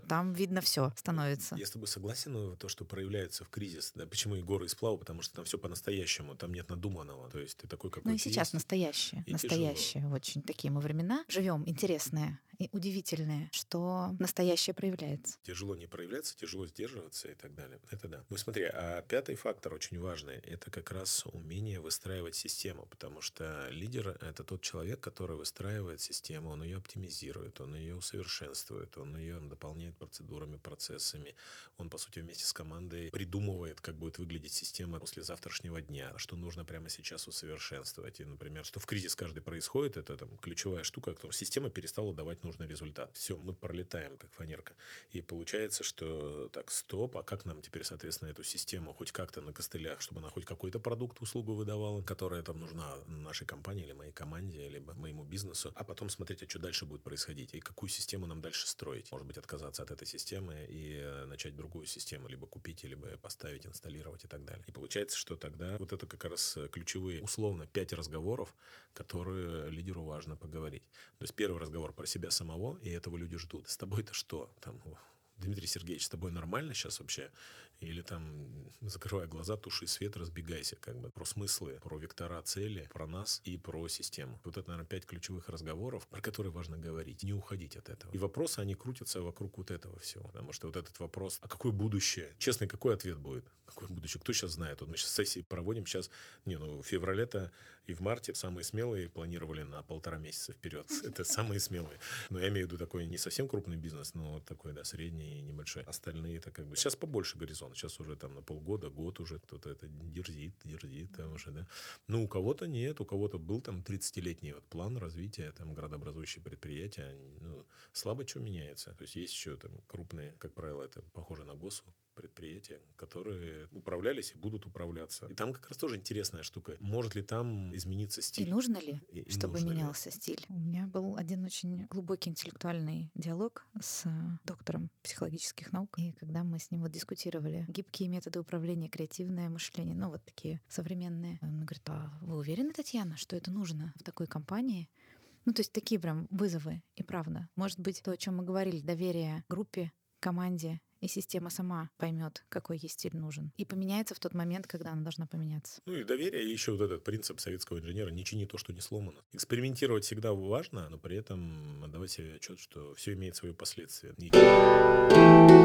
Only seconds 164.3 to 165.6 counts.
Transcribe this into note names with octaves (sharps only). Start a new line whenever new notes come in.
B2 G3 B3 A4
E3 A3 G4
F#4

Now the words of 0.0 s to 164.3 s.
Там видно все становится. Я с тобой согласен, то, что проявляется в кризис. Да, почему и горы и сплавы? Потому что там все по-настоящему, там нет надуманного. То есть ты такой, какой Ну и сейчас есть. настоящие, И настоящие очень такие мы времена. Живем интересные и удивительные, что настоящее проявляется. Тяжело не проявляться, тяжело сдерживаться и так далее. Это да. Ну смотри, а пятый фактор очень важный, это как раз умение выстраивать систему, потому что лидер— это тот человек, который выстраивает систему, он ее оптимизирует, он ее усовершенствует, он ее дополняет процедурами, процессами. Он, по сути, вместе с командой придумывает, как будет выглядеть система после завтрашнего дня, что нужно прямо сейчас усовершенствовать. И, например, что в кризис каждый происходит, это там ключевая штука, что система перестала давать нужный результат. Все, мы пролетаем, как фанерка. И получается, что так, стоп, а как нам теперь, соответственно, эту систему хоть как-то на костылях, чтобы она хоть какой-то продукт, услугу выдавала, которая там нужна нашей компании или моей команде, либо моему бизнесу, а потом смотреть, а что дальше будет происходить, и какую систему нам дальше строить. Может быть, отказаться от этой системы и э, начать другую систему, либо купить, либо поставить, инсталлировать и так далее. И получается, что тогда вот это как раз э, ключевые, условно, пять разговоров, которые лидеру важно поговорить. То есть первый разговор про себя самого, и этого люди ждут. С тобой-то что? Там, Дмитрий Сергеевич, с тобой нормально сейчас вообще? Или там, закрывая глаза, туши свет, разбегайся, как бы. Про смыслы, про вектора цели, про нас и про систему. Вот это, наверное, пять ключевых разговоров, про которые важно говорить, не уходить от этого. И вопросы, они крутятся вокруг вот этого всего. Потому что вот этот вопрос, а какое будущее? Честный, какой ответ будет? Какое будущее? Кто сейчас знает? Вот мы сейчас сессии проводим сейчас, не, ну, в феврале-то и в марте самые смелые планировали на полтора месяца вперед. Это самые смелые. Но я имею в виду такой не совсем крупный бизнес, но такой, да, средний небольшой. Остальные это как бы... Сейчас побольше горизонт. Сейчас уже там на полгода, год уже кто-то это дерзит, дерзит там уже, да. Ну, у кого-то нет, у кого-то был там 30-летний вот план развития, там, градообразующие предприятия. Ну, слабо что меняется. То есть есть еще там крупные, как правило, это похоже на ГОСу, предприятия, которые управлялись и будут управляться. И там как раз тоже интересная штука. Может ли там измениться стиль? И нужно ли, И- и чтобы нужно ли? менялся стиль? У меня был один очень глубокий интеллектуальный диалог с доктором психологических наук. И когда мы с ним вот дискутировали гибкие методы управления, креативное мышление, ну вот такие современные, он говорит, а вы уверены, Татьяна, что это нужно в такой компании? Ну, то есть такие прям вызовы, и правда. Может быть, то, о чем мы говорили, доверие группе, команде, и система сама поймет, какой ей стиль нужен. И поменяется в тот момент, когда она должна поменяться. Ну и доверие, и еще вот этот принцип советского инженера «не чини то, что не сломано». Экспериментировать всегда важно, но при этом отдавать себе отчет, что все имеет свои последствия, и